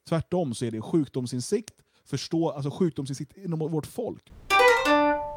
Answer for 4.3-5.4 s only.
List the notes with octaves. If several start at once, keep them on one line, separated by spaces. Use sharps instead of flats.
G4
B4
A#4
C5
D4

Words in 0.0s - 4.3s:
Tvärtom så är det sjukdomsinsikt, förstå, alltså sjukdomsinsikt inom vårt folk.